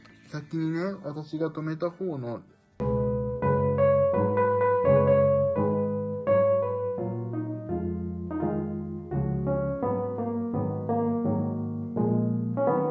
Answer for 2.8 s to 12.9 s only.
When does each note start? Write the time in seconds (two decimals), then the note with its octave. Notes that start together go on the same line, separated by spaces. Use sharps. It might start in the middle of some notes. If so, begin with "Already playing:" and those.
Already playing: C#2 B2 G#3 B4
3.42 F#2 C#3 G#3 B4
3.78 C#5
4.13 G#2 F#3 B4
4.37 B4
4.61 B4
4.84 F#2 C#3 G#3 C#5
4.96 B4
5.07 C#5
5.56 G#2 D#3 G#3 B4
6.27 G#2 F#3 C#5
6.63 B4
6.98 A#2 F#3 F4
7.33 D#4
7.69 F2 F3 G#3 F4
8.31 D#4
8.40 F2 D#3 G#3 F4
9.11 C#2 C#3 F3 G#3 F#4
9.47 C#4
9.82 G#2 F#3 B3
10.18 A#3
10.54 G#2 D#3 F#3 B3
10.89 A#3
11.25 G#2 D#3 F#3
11.96 A#2 F3 G#3
12.57 C#4
12.67 D#3 F#3 B3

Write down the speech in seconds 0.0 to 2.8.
先にね、私が止めた方の